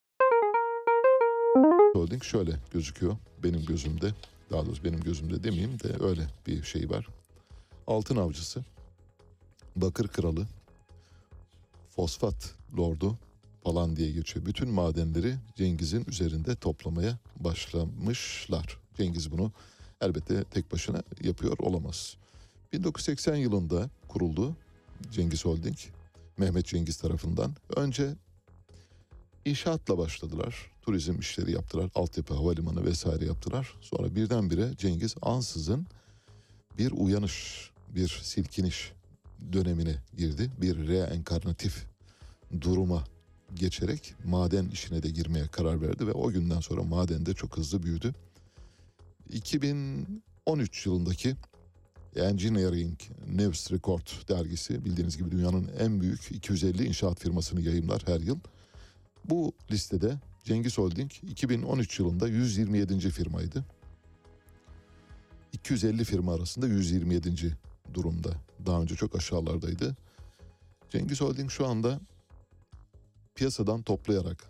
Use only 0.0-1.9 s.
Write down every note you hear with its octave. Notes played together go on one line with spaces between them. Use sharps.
C5
A#4
G#4
A#4
A#4
C5
A#4
C4
D#4
F4
G#4